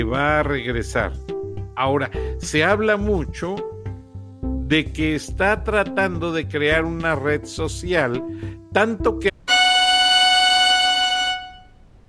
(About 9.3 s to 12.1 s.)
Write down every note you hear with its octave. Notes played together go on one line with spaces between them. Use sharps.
F#5 F#6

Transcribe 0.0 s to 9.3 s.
va a regresar. Ahora, se habla mucho de que está tratando de crear una red social, tanto que